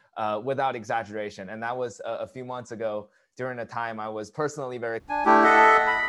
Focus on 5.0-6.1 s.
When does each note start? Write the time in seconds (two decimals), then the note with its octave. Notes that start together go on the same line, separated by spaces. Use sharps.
5.09 D4 G#5
5.26 A3 D4 E4 G4
5.44 A4 D#5 E5 F#5
5.87 B5